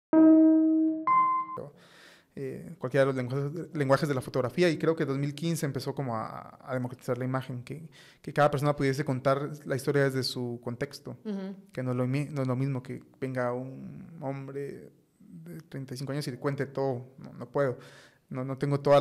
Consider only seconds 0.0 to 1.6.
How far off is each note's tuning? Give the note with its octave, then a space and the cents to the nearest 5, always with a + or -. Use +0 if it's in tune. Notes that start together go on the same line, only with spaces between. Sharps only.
D#4 +35
C6 -15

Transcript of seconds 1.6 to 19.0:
o eh, cualquiera de los lenguajes, de la fotografía y creo que 2015 empezó como a, democratizar la imagen, que, que, cada persona pudiese contar la historia desde su contexto, que no es, lo, no es, lo, mismo que venga un hombre de 35 años y le cuente todo, no, no puedo. No, no, tengo toda